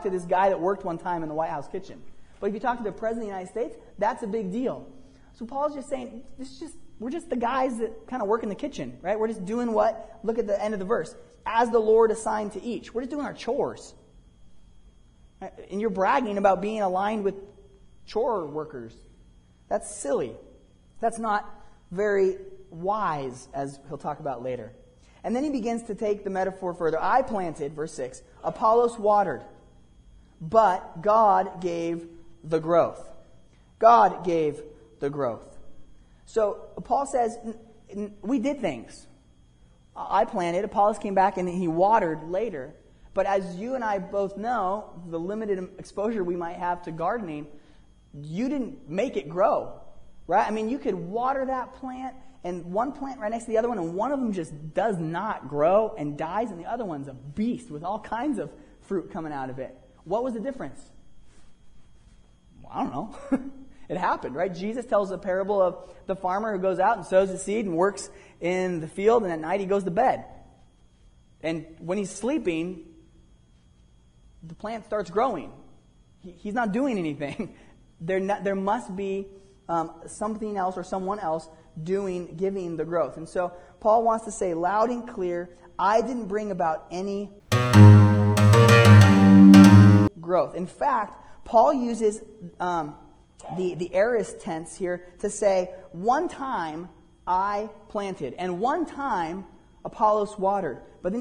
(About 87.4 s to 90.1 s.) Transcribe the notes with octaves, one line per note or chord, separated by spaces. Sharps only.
B2
G#2
G#2
A#2
A#2
G#2
G2
G2
G#2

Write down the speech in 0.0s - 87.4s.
to this guy that worked one time in the White House kitchen. But if you talk to the President of the United States, that's a big deal. So Paul's just saying, this is just, we're just the guys that kind of work in the kitchen, right? We're just doing what? Look at the end of the verse. As the Lord assigned to each. We're just doing our chores. Uh, and you're bragging about being aligned with chore workers. That's silly. That's not very wise, as he'll talk about later. And then he begins to take the metaphor further. I planted, verse 6, Apollos watered, but God gave the growth. God gave the growth. So Paul says, we did things. I planted, Apollos came back and he watered later. But as you and I both know, the limited exposure we might have to gardening, you didn't make it grow. Right? I mean, you could water that plant and one plant right next to the other one, and one of them just does not grow and dies, and the other one's a beast with all kinds of fruit coming out of it. What was the difference? I don't know. it happened, right? Jesus tells a parable of the farmer who goes out and sows the seed and works in the field, and at night he goes to bed. And when he's sleeping, the plant starts growing. he's not doing anything. There, not, there must be um, something else or someone else doing, giving the growth. And so Paul wants to say loud and clear, I didn't bring about any